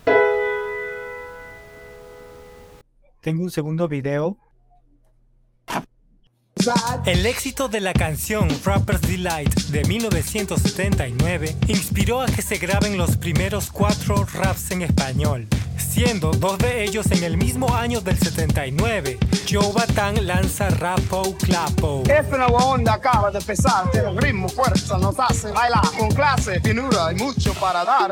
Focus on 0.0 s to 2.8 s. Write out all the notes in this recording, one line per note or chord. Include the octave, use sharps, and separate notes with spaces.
G#4 B4 E5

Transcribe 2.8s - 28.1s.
tengo un segundo video. El éxito de la canción Rapper's Delight de 1979 inspiró a que se graben los primeros cuatro raps en español siendo dos de ellos en el mismo año del 79. Joe Batán lanza Rapo Clapo. Esta nueva onda acaba de empezar, tiene ritmo, fuerza, nos hace bailar con clase, finura y mucho para dar.